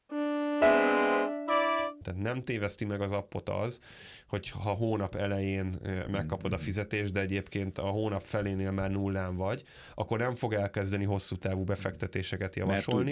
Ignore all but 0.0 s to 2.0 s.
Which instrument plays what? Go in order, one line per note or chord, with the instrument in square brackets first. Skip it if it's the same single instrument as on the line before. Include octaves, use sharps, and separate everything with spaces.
[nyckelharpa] D4
[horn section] G#3 B3 C4 [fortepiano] E5
[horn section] E4 D5